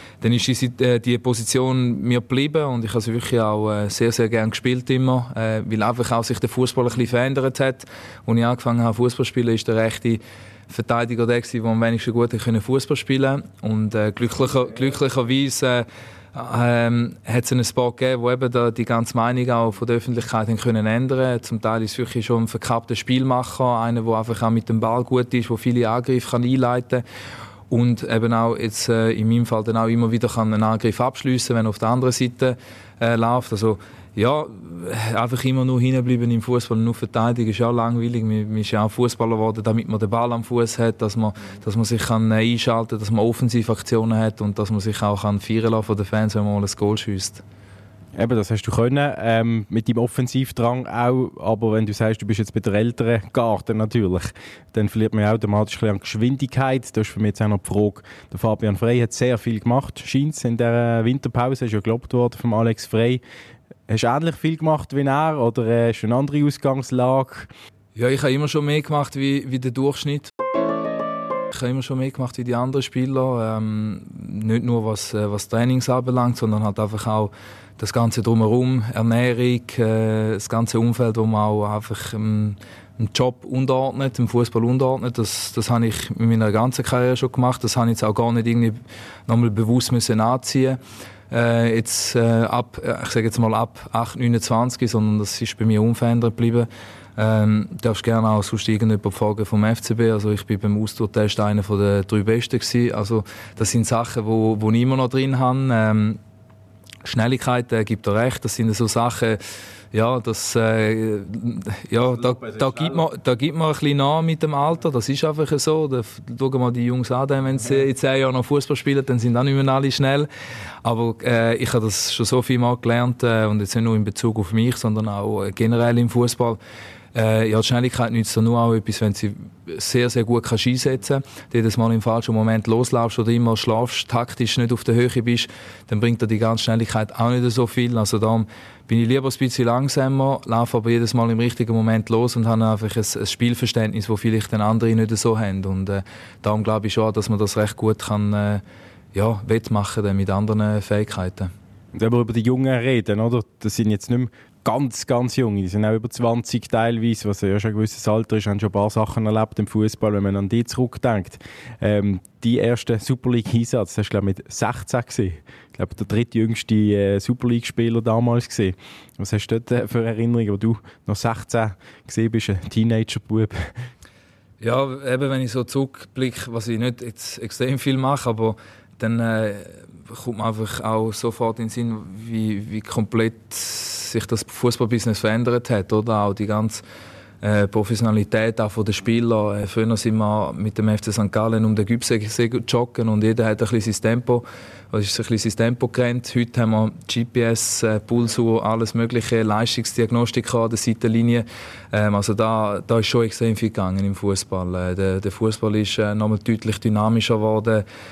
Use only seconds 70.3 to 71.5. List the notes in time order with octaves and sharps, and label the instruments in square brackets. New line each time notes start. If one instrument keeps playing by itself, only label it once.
[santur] C5
[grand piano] E3 A3 C#4 E4 [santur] C#5
[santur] D5
D#5
D5
C5